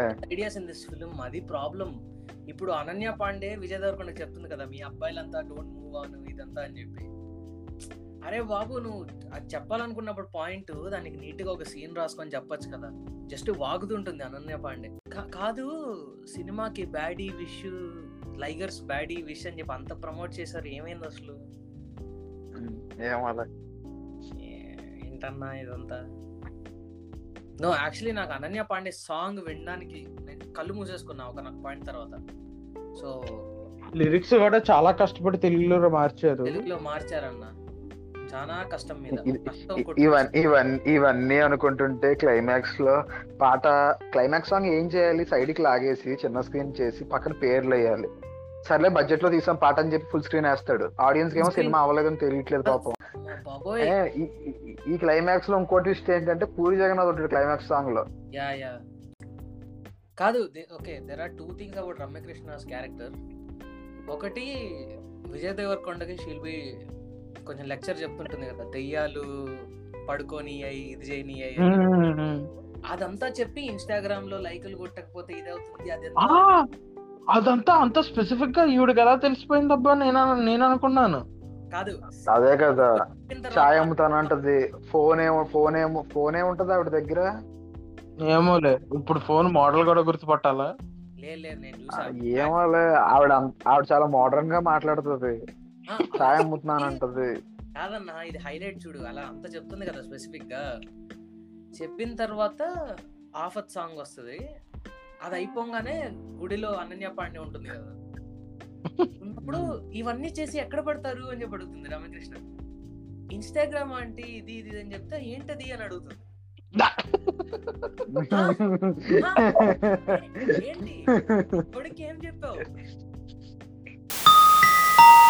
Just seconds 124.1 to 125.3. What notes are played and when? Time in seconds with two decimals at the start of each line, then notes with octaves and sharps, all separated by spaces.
124.26 D#6
124.63 B6
124.99 A#5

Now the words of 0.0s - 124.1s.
ideas in this film అది ప్రాబ్లం ఇప్పుడు అనన్య పాండే విజయ్ దేవరకొండ చెప్తుంది కదా మీ అబ్బాయిలంతా డోంట్ మూవ్ ఆన్ ఇదంతా అని చెప్పి. అరే బాబు నువ్వు అది చెప్పాలనుకున్నప్పుడు పాయింట్ దానికి నీట్గా ఒక సీన్ రాసుకొని చెప్పొచ్చు కదా. జస్ట్ వాగుతుంటుంది అనన్య పాండే. కాదు సినిమాకి బ్యాడీ విష్ లైగర్స్ బ్యాడీ విష్ అని చెప్పి అంత ప్రమోట్ చేశారు. ఏమైంది అసలు? ఏంటన్నా ఇదంతా? నో యాక్చువల్లీ నాకు అనన్య పాండే సాంగ్ వినడానికి నేను కళ్ళు మూసేసుకున్నా ఒక నాకు పాయింట్ తర్వాత. సో లిరిక్స్ కూడా చాలా కష్టపడి తెలుగులో మార్చారు. తెలుగులో మార్చారన్న. చాలా కష్టం మీద ఇవన్నీ ఇవన్నీ అనుకుంటుంటే క్లైమాక్స్లో పాట క్లైమాక్స్ సాంగ్ ఏం చేయాలి? సైడ్కి లాగేసి చిన్న స్క్రీన్ చేసి పక్కన పేర్లు వేయాలి. సర్లే బడ్జెట్లో తీసాం పాట అని చెప్పి ఫుల్ స్క్రీన్ వేస్తాడు. ఆడియన్స్ ఏమో. సినిమా అవ్వలేదని తెలియట్లేదు పాపం. ఈ- క్లైమాక్స్లో ఇంకో ట్విస్ట్ ఏంటంటే పూరి జగన్నాథ్ ఉంటాడు క్లైమాక్స్ సాంగ్లో. కాదు okay there are two things about Ramyakrishna's character ఒకటి విజయ్ దేవరకొండకి షీల్ బి కొంచెం లెక్చర్ చెప్తుంటుంది కదా దెయ్యాలు పడుకొని అయ్యి ఇది చేయని అయ్యి మ్మ్. అదంతా చెప్పి ఇన్స్టాగ్రామ్లో లైకులు కొట్టకపోతే ఇది అవుతుంది అది ఆ, అదంతా అంత స్పెసిఫిక్గా ఈవిడకి ఎలా తెలిసిపోయిందబ్బా నేను అను- నేను అనుకున్నాను. కాదు. అదే కదా చాయ్ అమ్ముతానంటది. ఫోన్ ఏమో ఫోన్ ఏమో ఫోన్ ఏముంటది ఆవిడ దగ్గర? ఏమోలే ఇప్పుడు ఫోన్ మోడల్ కూడా గుర్తుపట్టాలా? నేను చూసా. ఏమోలే ఆవిడ ఆవిడ చాలా మోడర్న్గా మాట్లాడుతుంది. అమ్ముతున్నానంటది కాదన్నా ఇది హైలైట్ చూడు అలా అంత చెప్తుంది కదా స్పెసిఫిక్గా చెప్పిన తర్వాత ఆఫత్ సాంగ్ వస్తుంది. అది అయిపోగానే గుడిలో అనన్య పాండే ఉంటుంది కదా. ఉన్నప్పుడు ఇవన్నీ చేసి ఎక్కడ పడతారు అని చెప్పి అడుగుతుంది రామకృష్ణ. ఇన్స్టాగ్రామ్ అంటే ఇది ఇది అని చెప్తే ఏంటది అని అడుగుతుంది. ఏంటి? ఏం చెప్పావు?